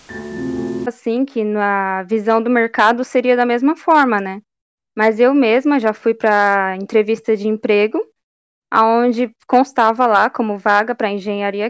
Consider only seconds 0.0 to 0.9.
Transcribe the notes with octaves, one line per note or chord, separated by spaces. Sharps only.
D2 A6
C3 F3
D2